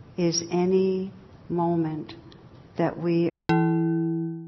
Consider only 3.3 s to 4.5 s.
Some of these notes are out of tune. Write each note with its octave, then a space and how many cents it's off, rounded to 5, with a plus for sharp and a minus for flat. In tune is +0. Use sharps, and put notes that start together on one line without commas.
E3 +10 E4 +0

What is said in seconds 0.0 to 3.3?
is any moment that we